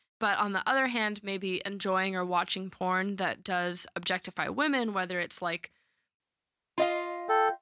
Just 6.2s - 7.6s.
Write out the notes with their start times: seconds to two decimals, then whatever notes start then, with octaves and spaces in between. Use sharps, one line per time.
6.78 F4 D#5 F5
7.29 A4 G5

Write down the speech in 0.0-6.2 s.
But on the other hand, maybe enjoying or watching porn that does objectify women, whether it's like